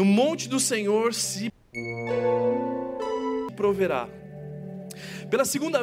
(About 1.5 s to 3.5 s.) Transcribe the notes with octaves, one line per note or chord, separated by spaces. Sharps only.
A#2 C#7
B4 C#5 A5
C4
A4 B5